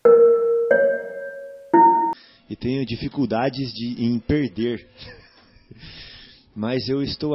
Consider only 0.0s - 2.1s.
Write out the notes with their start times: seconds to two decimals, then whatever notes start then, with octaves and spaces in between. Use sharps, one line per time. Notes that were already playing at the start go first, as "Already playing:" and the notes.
0.05 A#4
0.71 C#5
1.74 E4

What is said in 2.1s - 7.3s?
e tenho dificuldades de, em perder. Mas eu estou